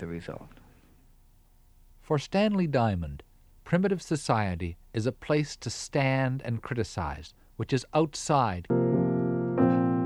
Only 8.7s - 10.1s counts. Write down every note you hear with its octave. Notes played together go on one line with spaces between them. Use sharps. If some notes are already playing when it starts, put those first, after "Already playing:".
Already playing: C3 F3 A#3
C3 F3
A#2 F3 C4